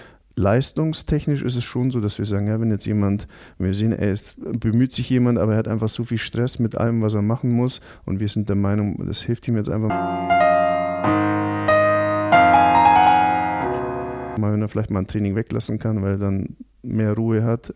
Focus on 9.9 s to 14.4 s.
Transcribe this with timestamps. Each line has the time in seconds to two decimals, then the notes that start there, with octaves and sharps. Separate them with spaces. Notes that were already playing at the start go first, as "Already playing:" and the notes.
Already playing: F#2 F3 F5
10.30 F5
10.40 D#5
11.04 G#2 D#3
11.68 D#5
12.32 F2 D#3 F5
12.54 G#5
12.75 A#5
12.85 G#5
12.96 F#5
13.06 G#5
13.60 C#2 B2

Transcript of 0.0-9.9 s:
leistungstechnisch ist es schon so, dass wir sagen, ja, wenn jetzt jemand, wir sehen, er ist, bemüht sich jemand, aber er hat einfach so viel Stress mit allem, was er machen muss und wir sind der Meinung, das hilft ihm jetzt einfach